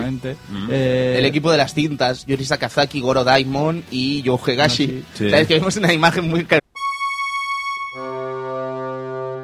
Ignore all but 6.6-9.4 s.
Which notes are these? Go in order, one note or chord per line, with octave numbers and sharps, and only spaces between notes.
C#6
C3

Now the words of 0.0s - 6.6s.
Mm. Eh, el equipo de las cintas, Yuri Sakazaki, Goro Daimon y Joe Hegashi. Sí. Sí. Sabes que vemos una imagen muy